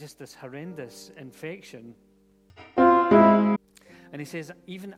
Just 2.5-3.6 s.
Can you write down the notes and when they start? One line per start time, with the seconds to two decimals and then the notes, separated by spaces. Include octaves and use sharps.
2.78 C4 F4
3.11 G#3 E4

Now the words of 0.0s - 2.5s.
just this horrendous infection.